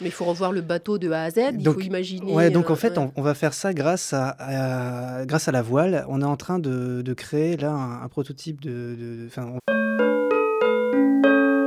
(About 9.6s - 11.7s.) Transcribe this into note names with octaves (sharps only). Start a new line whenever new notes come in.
A3 C#5
D4 B4
A4
A3 B4
C#4
A4 C#5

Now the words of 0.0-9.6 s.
Mais il faut revoir le bateau de A à Z, il Donc, faut imaginer. Ouais, donc euh, en fait, ouais. on, on va faire ça grâce à, à- grâce à la voile. On est en train de, de créer là un, un prototype de, de- enfin, on